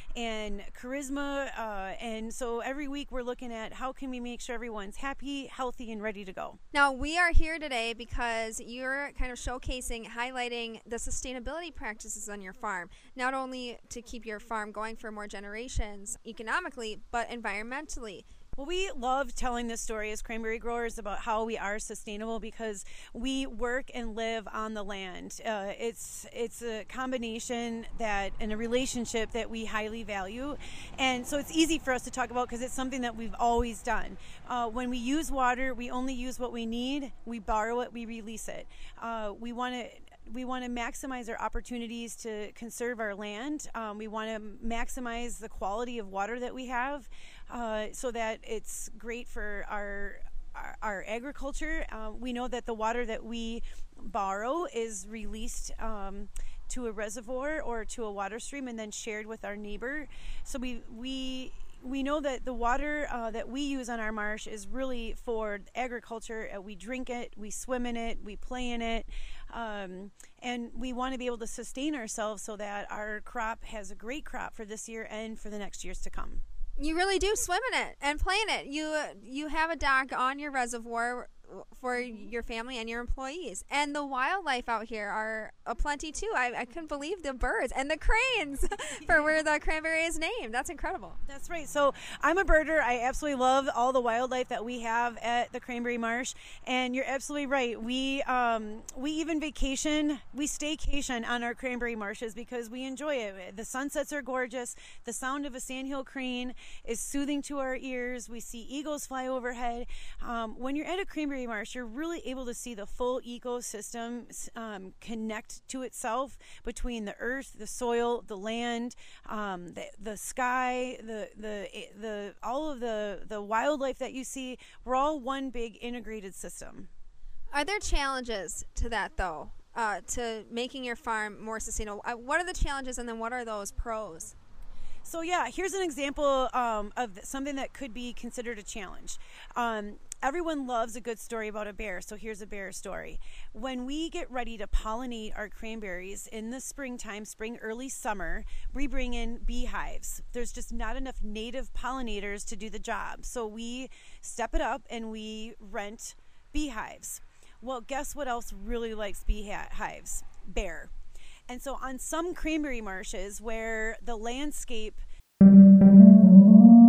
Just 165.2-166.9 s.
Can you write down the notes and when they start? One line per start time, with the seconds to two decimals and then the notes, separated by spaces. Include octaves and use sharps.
165.41 G3
165.81 G3
166.00 A3
166.23 F#3
166.36 G3
166.48 A3
166.61 A#3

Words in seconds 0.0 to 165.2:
and charisma. Uh, and so every week we're looking at how can we make sure everyone's happy, healthy, and ready to go. Now we are here today because you're kind of showcasing, highlighting the sustainability practices on your farm, not only to keep your farm going for more generations economically, but environmentally. Well, we love telling this story as cranberry growers about how we are sustainable because we work and live on the land. Uh, it's it's a combination that and a relationship that we highly value, and so it's easy for us to talk about because it's something that we've always done. Uh, when we use water, we only use what we need. We borrow it, we release it. Uh, we want to we want to maximize our opportunities to conserve our land. Um, we want to maximize the quality of water that we have uh, so that it's great for our our, agriculture. Uh, we know that the water that we borrow is released um, to a reservoir or to a water stream and then shared with our neighbor. So we we we know that the water uh, that we use on our marsh is really for agriculture. Uh, we drink it, we swim in it, we play in it, um, and we want to be able to sustain ourselves so that our crop has a great crop for this year and for the next years to come. You really do swim in it and play in it. You you have a dock on your reservoir for your family and your employees. And the wildlife out here are aplenty too. I, I couldn't believe the birds and the cranes for where the cranberry is named. That's incredible. That's right. So I'm a birder. I absolutely love all the wildlife that we have at the Cranberry Marsh. And you're absolutely right. We um, we even vacation, we staycation on our cranberry marshes because we enjoy it. The sunsets are gorgeous. The sound of a sandhill crane is soothing to our ears. We see eagles fly overhead. Um, when you're at a cranberry marsh, you're really able to see the full ecosystem um, connect to itself between the earth, the soil, the land, um, the, the sky, the, the, the, all of the, the wildlife that you see. We're all one big integrated system. Are there challenges to that, though, uh, to making your farm more sustainable? Uh, what are the challenges, and then what are those pros? So yeah, here's an example um, of something that could be considered a challenge. Um, everyone loves a good story about a bear, so here's a bear story. When we get ready to pollinate our cranberries in the springtime, spring, early summer, we bring in beehives. There's just not enough native pollinators to do the job, so we step it up and we rent beehives. Well, guess what else really likes beehives? Bear. And so, on some cranberry marshes where the landscape